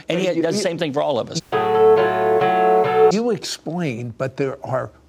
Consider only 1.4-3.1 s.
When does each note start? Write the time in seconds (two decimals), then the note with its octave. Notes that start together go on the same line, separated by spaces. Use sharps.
1.52 A2 F#3 A3 G#4
1.74 A4
1.96 A2 F#3 A3 F4
2.40 A2 F#3 A3
2.84 B2 F#3 A3 A4